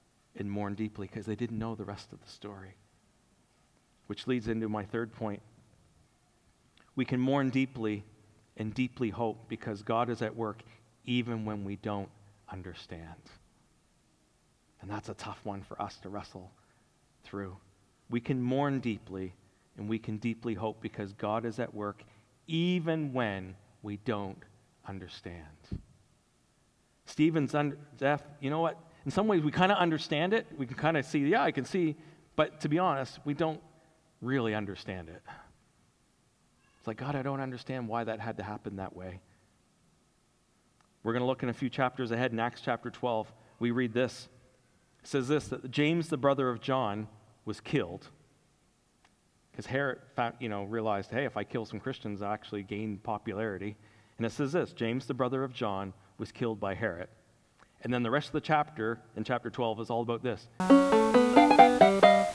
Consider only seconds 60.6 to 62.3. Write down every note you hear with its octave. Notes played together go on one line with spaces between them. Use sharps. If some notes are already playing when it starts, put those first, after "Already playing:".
Already playing: F#3
C#4
A3
B3
D4 F5 G5
G#5
B3 F5 G5
G3 E5 F#5
G3 D#5 F5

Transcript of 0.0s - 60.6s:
and mourn deeply because they didn't know the rest of the story. Which leads into my third point. We can mourn deeply and deeply hope because God is at work even when we don't understand. And that's a tough one for us to wrestle through. We can mourn deeply and we can deeply hope because God is at work even when we don't understand. Stephen's death, you know what? In some ways, we kind of understand it. We can kind of see, yeah, I can see. But to be honest, we don't really understand it. It's like, God, I don't understand why that had to happen that way. We're going to look in a few chapters ahead in Acts chapter 12. We read this. It says this that James, the brother of John, was killed. Because Herod found, you know, realized, hey, if I kill some Christians, I actually gain popularity. And it says this James, the brother of John, was killed by Herod. And then the rest of the chapter, in chapter 12, is all about this.